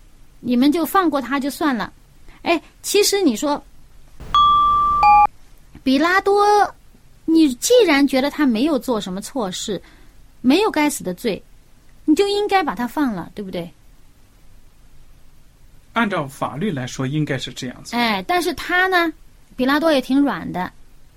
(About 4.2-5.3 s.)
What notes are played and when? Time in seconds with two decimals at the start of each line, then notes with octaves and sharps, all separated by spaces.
4.34 D6
5.03 G#5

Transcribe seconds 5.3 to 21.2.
比拉多，你既然觉得他没有做什么错事，没有该死的罪，你就应该把他放了，对不对？按照法律来说，应该是这样子。哎，但是他呢，比拉多也挺软的，